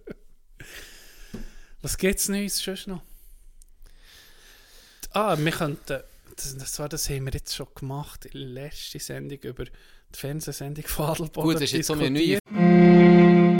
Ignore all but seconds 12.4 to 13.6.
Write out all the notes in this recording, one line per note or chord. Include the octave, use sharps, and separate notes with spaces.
F3 G#3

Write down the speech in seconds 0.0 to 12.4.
Was gibt's Neues sonst noch? Ah, wir könnten, das, das, war, das haben wir jetzt schon gemacht, in der letzten Sendung über die Fernsehsendung von Adelboden Gut, es ist jetzt so eine neue.